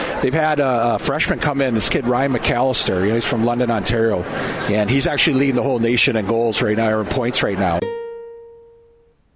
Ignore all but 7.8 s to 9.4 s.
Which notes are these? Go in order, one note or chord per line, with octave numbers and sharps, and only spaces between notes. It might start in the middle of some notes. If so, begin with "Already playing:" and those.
A#4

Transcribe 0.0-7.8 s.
they've had a, a freshman come in, this kid Ryan McAllister. You know, he's from London, Ontario, and he's actually leading the whole nation in goals right now, or in points right now.